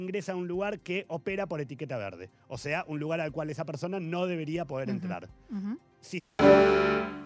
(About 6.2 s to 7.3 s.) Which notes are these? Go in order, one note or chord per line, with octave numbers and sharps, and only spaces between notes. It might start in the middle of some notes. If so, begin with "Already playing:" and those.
D2 D3 G3 D4